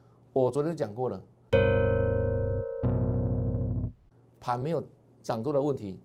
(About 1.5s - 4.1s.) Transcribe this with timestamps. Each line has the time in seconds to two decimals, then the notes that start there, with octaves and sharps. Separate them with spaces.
1.53 D1 G2 B2 A#4 C5 C#5
2.83 A1 F#2 B2